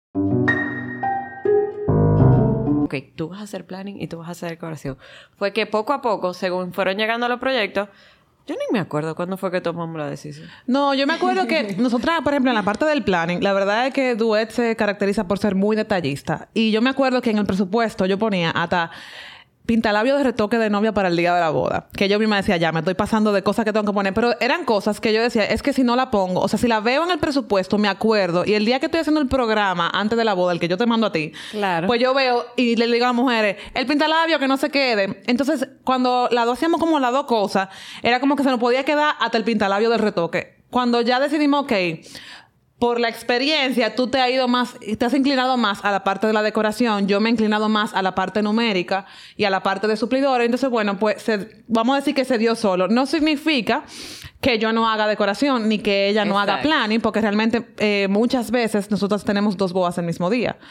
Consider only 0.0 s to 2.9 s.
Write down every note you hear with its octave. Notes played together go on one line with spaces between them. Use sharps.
G2
B2
A#6
G5
G#4
G#1
C2
A3
D3